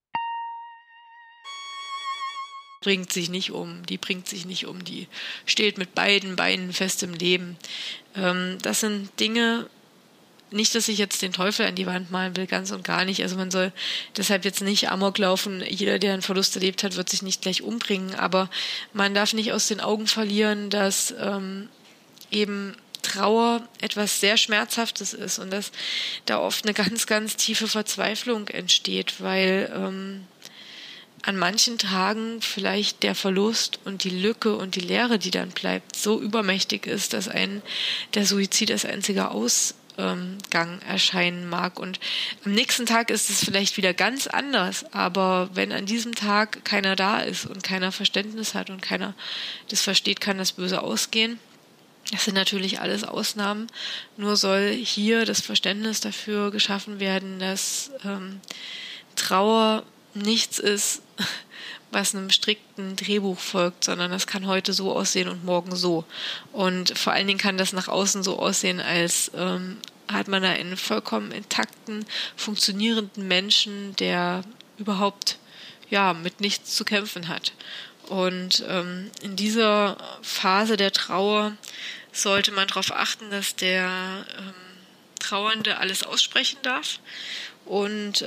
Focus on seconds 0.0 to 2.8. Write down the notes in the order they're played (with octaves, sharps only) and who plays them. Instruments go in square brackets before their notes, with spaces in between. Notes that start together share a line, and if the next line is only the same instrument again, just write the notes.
[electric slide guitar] A#5
[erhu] C#6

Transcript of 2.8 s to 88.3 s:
bringt sich nicht um, die bringt sich nicht um, die steht mit beiden Beinen fest im Leben. Ähm, das sind Dinge, nicht, dass ich jetzt den Teufel an die Wand malen will, ganz und gar nicht. Also man soll deshalb jetzt nicht Amok laufen. Jeder, der einen Verlust erlebt hat, wird sich nicht gleich umbringen. Aber man darf nicht aus den Augen verlieren, dass ähm, eben Trauer etwas sehr Schmerzhaftes ist und dass da oft eine ganz, ganz tiefe Verzweiflung entsteht, weil ähm, an manchen Tagen vielleicht der Verlust und die Lücke und die Leere, die dann bleibt, so übermächtig ist, dass ein der Suizid als einziger Aus ähm, Gang erscheinen mag. Und am nächsten Tag ist es vielleicht wieder ganz anders. Aber wenn an diesem Tag keiner da ist und keiner Verständnis hat und keiner das versteht, kann das böse ausgehen. Das sind natürlich alles Ausnahmen. Nur soll hier das Verständnis dafür geschaffen werden, dass ähm, Trauer nichts ist, was einem strikten Drehbuch folgt, sondern das kann heute so aussehen und morgen so. Und vor allen Dingen kann das nach außen so aussehen, als ähm, hat man da einen vollkommen intakten, funktionierenden Menschen, der überhaupt ja mit nichts zu kämpfen hat. Und ähm, in dieser Phase der Trauer sollte man darauf achten, dass der ähm, Trauernde alles aussprechen darf und